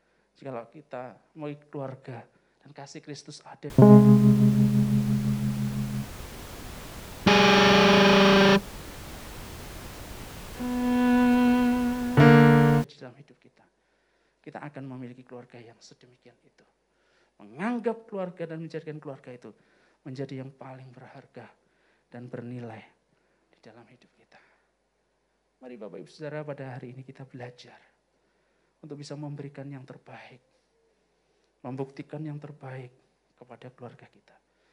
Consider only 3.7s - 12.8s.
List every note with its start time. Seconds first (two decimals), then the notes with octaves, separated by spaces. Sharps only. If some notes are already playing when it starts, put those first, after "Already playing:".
3.78 C3 G#3
7.27 G3 G#4
10.60 B3
12.17 D3 A#3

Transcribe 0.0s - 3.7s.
jika kita mau keluarga dan kasih Kristus ada